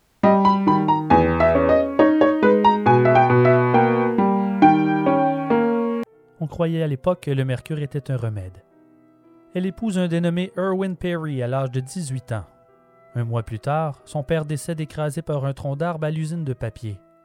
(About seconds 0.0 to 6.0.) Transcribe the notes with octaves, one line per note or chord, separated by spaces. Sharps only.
G3 D#5
B5
D#3 B5
A#5
E2 G#5
E5
C#4
D#5
D#4 C#5
C#5
G#3 B4
A#5
B2 G#5
E5
G5
B2
E5
A#3 G5
G3
D#3 G5
C#4
A#3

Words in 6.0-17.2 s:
On croyait à l'époque que le mercure était un remède. Elle épouse un dénommé Erwin Perry à l'âge de 18 ans. Un mois plus tard, son père décède écrasé par un tronc d'arbre à l'usine de papier.